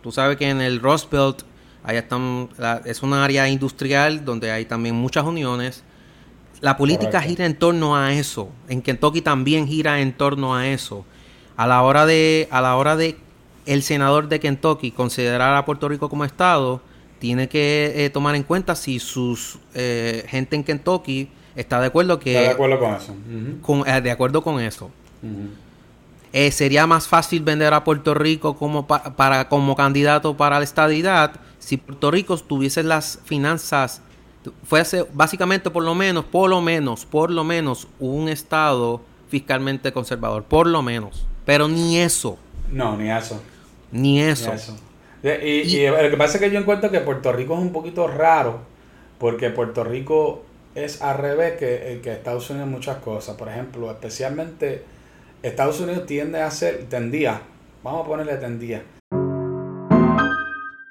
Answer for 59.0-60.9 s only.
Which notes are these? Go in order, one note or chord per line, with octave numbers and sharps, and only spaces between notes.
F#2 C#3
A#1 E2 B2 A3 C6
D#6 G6